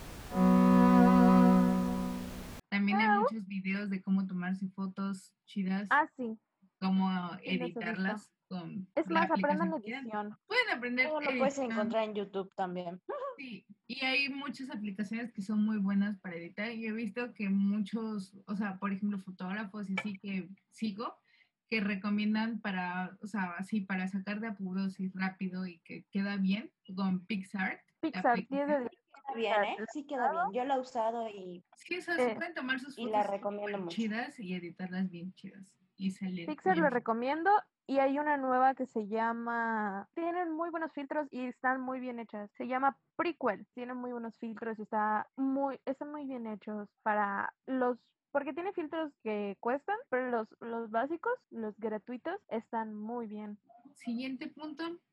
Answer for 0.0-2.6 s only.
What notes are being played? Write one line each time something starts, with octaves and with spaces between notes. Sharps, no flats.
F#3 B3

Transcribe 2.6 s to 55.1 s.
También hay muchos videos de cómo tomarse fotos chidas. Ah, sí. Cómo editarlas. Con es más, aprendan edición. Pueden aprender. Todo lo puedes encontrar en YouTube también. Sí, y hay muchas aplicaciones que son muy buenas para editar. Yo he visto que muchos, o sea, por ejemplo, fotógrafos y así que sigo, que recomiendan para, o sea, así para sacar de apuros y rápido y que queda bien con Pixar. Pixar, tiene bien, ¿eh? Sí queda bien. Yo la he usado y... Sí, o sea, se pueden tomar sus fotos y la recomiendo chidas y editarlas bien chidas y salir Pixar lo recomiendo y hay una nueva que se llama, tienen muy buenos filtros y están muy bien hechas. Se llama Prequel, tienen muy buenos filtros y está muy, están muy bien hechos para los porque tiene filtros que cuestan, pero los, los básicos, los gratuitos, están muy bien. Siguiente punto.